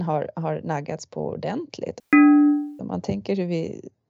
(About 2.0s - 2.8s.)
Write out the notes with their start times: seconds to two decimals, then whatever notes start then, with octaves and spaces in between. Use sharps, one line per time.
2.13 D4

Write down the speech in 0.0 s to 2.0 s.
har, har naggats på ordentligt.